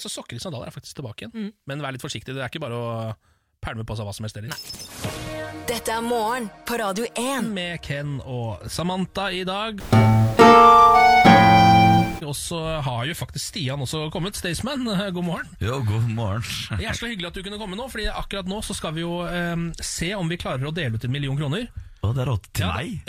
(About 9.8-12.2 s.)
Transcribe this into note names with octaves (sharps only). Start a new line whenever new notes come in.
A2
A#3 A4 D6
F#5
F2 A2 C#5 G5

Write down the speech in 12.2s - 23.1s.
Og så har jo faktisk Stian også kommet. Staysman, god morgen. Jo, god morgen. Så hyggelig at du kunne komme nå, Fordi akkurat nå så skal vi jo eh, se om vi klarer å dele ut en million kroner. Å, det er rått til Ja, meg?